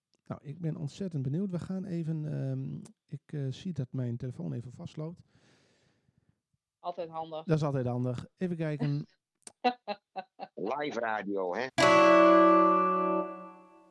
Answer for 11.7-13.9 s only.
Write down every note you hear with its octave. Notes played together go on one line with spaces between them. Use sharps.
F#3 D4 E4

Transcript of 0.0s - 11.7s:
nou, ik ben ontzettend benieuwd. We gaan even. ehm, ik eh, zie dat mijn telefoon even vastloopt. Altijd handig. Dat is altijd handig. Even kijken. Live radio, hè?